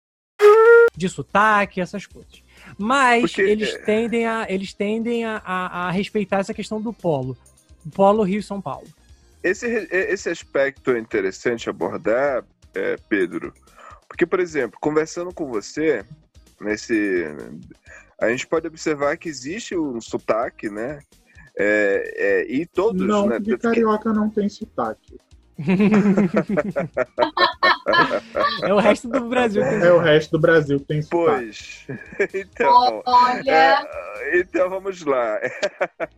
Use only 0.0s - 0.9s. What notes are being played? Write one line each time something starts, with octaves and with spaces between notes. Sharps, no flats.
G#4
A4
A#4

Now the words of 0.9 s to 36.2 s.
De sotaque, essas coisas. Mas Porque, eles é... tendem, a, eles tendem a, a, a, respeitar essa questão do polo. Polo Rio-São Paulo. Esse, esse aspecto é interessante abordar, é, Pedro. Porque, por exemplo, conversando com você, nesse, a gente pode observar que existe um sotaque, né? É, é, e todos. Não, né, de carioca não tem sotaque. É o resto do Brasil. Que é o resto do Brasil que tem. Pois. Então, Olha. É, então vamos lá.